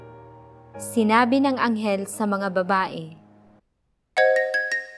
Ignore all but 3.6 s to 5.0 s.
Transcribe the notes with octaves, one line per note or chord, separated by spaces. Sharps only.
C5 D#5 F#5 G#6
A#6
G#6
A#6